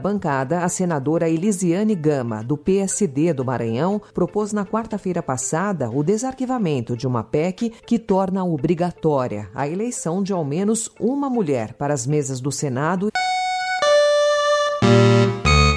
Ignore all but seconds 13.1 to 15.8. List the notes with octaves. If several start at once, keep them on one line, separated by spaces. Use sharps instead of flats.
F#5
D5
A#2 G3
D2 D#6 C#7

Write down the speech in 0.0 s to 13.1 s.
bancada, a senadora Elise Luciane Gama, do PSD do Maranhão, propôs na quarta-feira passada o desarquivamento de uma PEC que torna obrigatória a eleição de ao menos uma mulher para as mesas do Senado